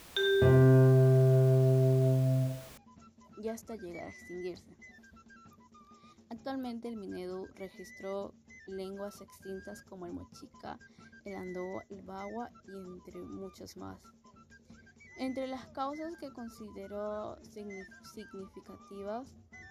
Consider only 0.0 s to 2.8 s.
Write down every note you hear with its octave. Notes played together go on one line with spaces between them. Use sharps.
G4
C3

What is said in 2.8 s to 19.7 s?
y hasta llegar a extinguirse. Actualmente el Minedu registró lenguas extintas como el mochica, el andoa, el bagua y entre muchos más. Entre las causas que consideró significativas